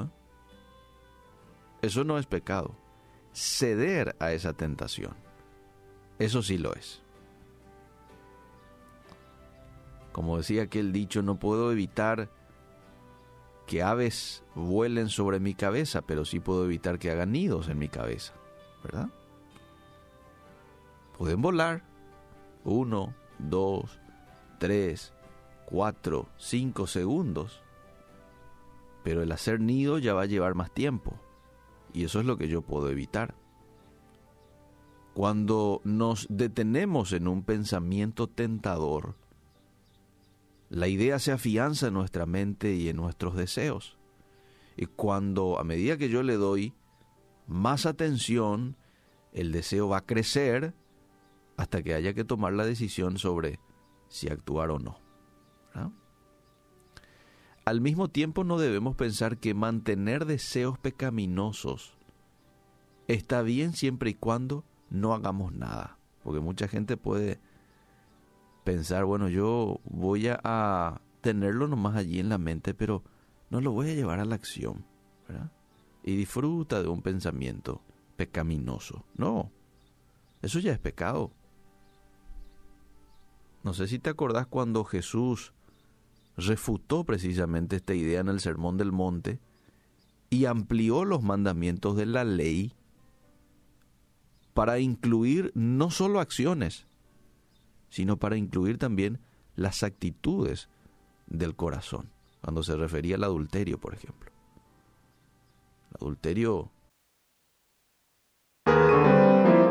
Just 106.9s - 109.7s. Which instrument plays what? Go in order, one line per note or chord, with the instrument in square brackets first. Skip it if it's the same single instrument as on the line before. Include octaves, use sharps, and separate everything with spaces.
[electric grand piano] D#2 G#4 A#4 B4
D3 C#6 D#7
G3 C4 B4
F3 A#3 C4 E4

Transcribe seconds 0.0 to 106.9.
¿eh? Eso no es pecado. Ceder a esa tentación. Eso sí lo es. Como decía aquel dicho, no puedo evitar que aves vuelen sobre mi cabeza, pero sí puedo evitar que hagan nidos en mi cabeza, ¿verdad? Pueden volar uno, dos, tres, cuatro, cinco segundos, pero el hacer nido ya va a llevar más tiempo, y eso es lo que yo puedo evitar. Cuando nos detenemos en un pensamiento tentador, la idea se afianza en nuestra mente y en nuestros deseos. Y cuando a medida que yo le doy más atención, el deseo va a crecer hasta que haya que tomar la decisión sobre si actuar o no. Al mismo tiempo no debemos pensar que mantener deseos pecaminosos está bien siempre y cuando no hagamos nada. Porque mucha gente puede pensar, bueno, yo voy a, tenerlo nomás allí en la mente, pero no lo voy a llevar a la acción. Y disfruta de un pensamiento pecaminoso. No, eso ya es pecado. No sé si te acordás cuando Jesús refutó precisamente esta idea en el Sermón del Monte y amplió los mandamientos de la ley para incluir no solo acciones, sino para incluir también las actitudes del corazón, cuando se refería al adulterio, por ejemplo. El adulterio,